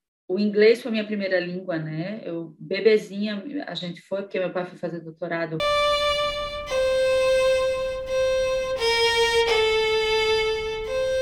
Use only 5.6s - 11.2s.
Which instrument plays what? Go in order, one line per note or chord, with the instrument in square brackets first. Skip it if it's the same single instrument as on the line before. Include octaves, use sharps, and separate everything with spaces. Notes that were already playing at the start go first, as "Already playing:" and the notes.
Already playing: [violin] D5
C5
C5
A#4
A4
C5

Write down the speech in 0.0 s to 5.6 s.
o inglês foi minha primeira língua, né? Eu, bebezinha, a gente foi, porque meu pai foi fazer doutorado